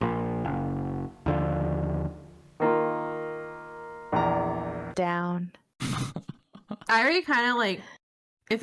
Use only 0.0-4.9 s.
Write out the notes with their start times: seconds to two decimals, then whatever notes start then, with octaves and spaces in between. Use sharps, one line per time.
0.01 A#1 A#2
0.45 F#1
1.26 D#2 D3 F3
2.60 D#3 A#3 F4
4.12 A#1 E2 D5 A#5